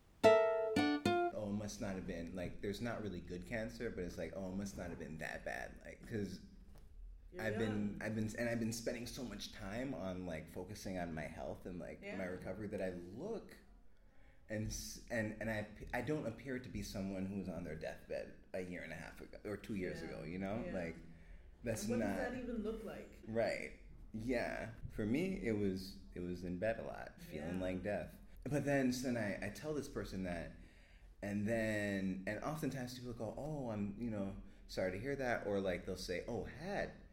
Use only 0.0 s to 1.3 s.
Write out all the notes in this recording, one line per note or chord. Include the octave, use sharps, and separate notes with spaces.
A4 A#4 E5
D4 F#5
F4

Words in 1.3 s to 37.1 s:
oh, it must not have been like. There's not really good cancer, but it's like, oh, it must not have been that bad, like because. I've young. been I've been and I've been spending so much time on like focusing on my health and like yeah. my recovery that I look and and and I I don't appear to be someone who was on their deathbed a year and a half ago or two years yeah. ago. You know, yeah. like that's what not. What does that even look like? Right. Yeah. For me, it was it was in bed a lot, feeling yeah. like death. But then, so then I, I tell this person that, and then and oftentimes people go, oh, I'm you know sorry to hear that, or like they'll say, oh, had